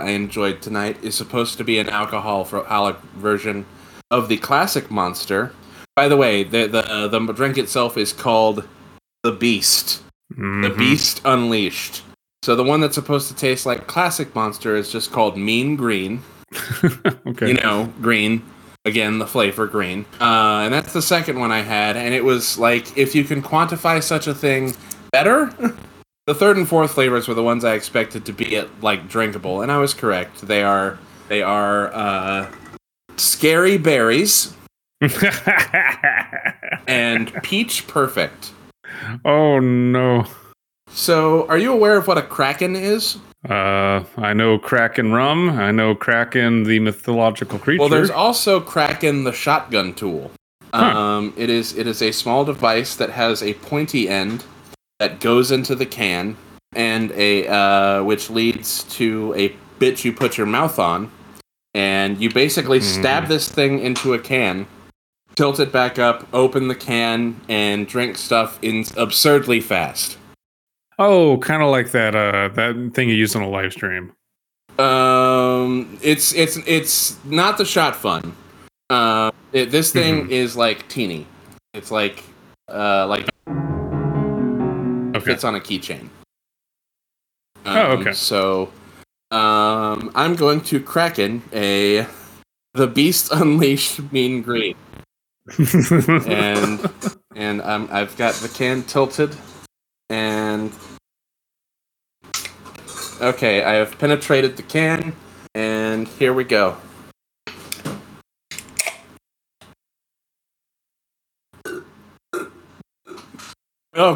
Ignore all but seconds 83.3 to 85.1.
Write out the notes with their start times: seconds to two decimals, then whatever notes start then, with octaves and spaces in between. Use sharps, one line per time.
83.47 D2 C#3 E3
83.69 E1 G#3
83.92 D2 C#3 E3
84.14 C#2 G#3
84.37 B2
84.60 C#2 F#3
84.82 B2